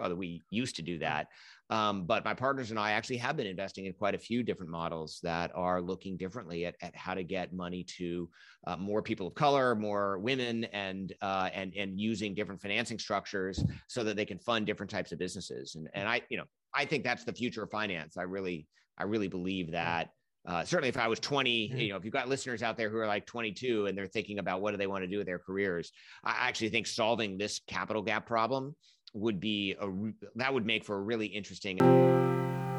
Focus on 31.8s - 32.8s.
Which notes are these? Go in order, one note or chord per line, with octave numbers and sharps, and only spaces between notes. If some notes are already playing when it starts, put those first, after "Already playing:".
Already playing: C3 F3 C4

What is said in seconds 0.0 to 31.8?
although we used to do that. Um, but my partners and I actually have been investing in quite a few different models that are looking differently at, at how to get money to uh, more people of color, more women, and uh, and and using different financing structures so that they can fund different types of businesses. And and I, you know, I think that's the future of finance. I really, I really believe that uh, certainly if I was 20, mm-hmm. you know, if you've got listeners out there who are like 22 and they're thinking about what do they want to do with their careers, I actually think solving this capital gap problem would be a that would make for a really interesting